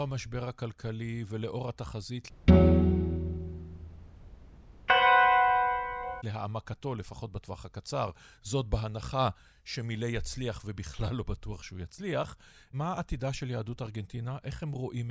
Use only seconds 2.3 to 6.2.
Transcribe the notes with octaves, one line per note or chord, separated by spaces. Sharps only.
E2 F#3
B4 C5 F#5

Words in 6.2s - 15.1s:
להעמקתו, לפחות בטווח הקצר, זאת בהנחה שמילי יצליח ובכלל לא בטוח שהוא יצליח, מה עתידה של יהדות ארגנטינה? איך הם רואים